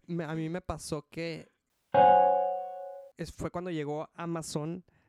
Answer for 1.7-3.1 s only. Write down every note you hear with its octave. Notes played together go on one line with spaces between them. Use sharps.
C5 C#5 F#5 G#5